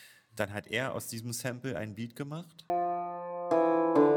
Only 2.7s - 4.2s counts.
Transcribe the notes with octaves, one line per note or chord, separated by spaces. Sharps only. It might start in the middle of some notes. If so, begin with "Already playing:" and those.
Already playing: F3
E3
D3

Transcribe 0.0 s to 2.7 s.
Dann hat er aus diesem Sample ein Beat gemacht.